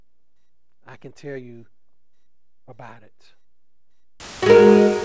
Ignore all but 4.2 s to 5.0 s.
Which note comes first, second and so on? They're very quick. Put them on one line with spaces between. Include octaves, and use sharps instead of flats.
F#4 G#3 A#4